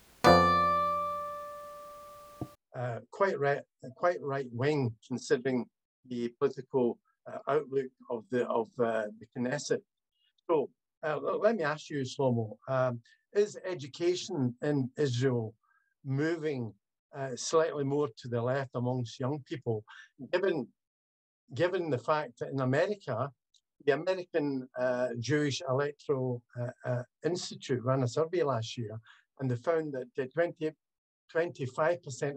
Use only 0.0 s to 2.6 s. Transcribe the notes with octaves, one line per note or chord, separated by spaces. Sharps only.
F2 F3 B3 D5